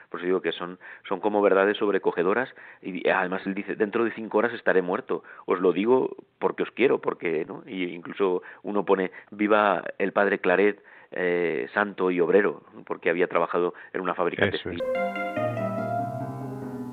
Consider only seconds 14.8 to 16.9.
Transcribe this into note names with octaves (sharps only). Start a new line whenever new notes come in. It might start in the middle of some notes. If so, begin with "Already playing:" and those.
Already playing: B3 C5
G3 F5
D#4 F5
A#2 D#5
G3 E5
A#2 F5
C2
C2
G#3
B2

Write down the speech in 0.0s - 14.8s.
Por eso digo que son, son como verdades sobrecogedoras y además él dice, dentro de cinco horas estaré muerto, os lo digo porque os quiero, porque, ¿no? Y incluso uno pone, viva el padre Claret, eh, santo y obrero, porque había trabajado en una fábrica eso textil.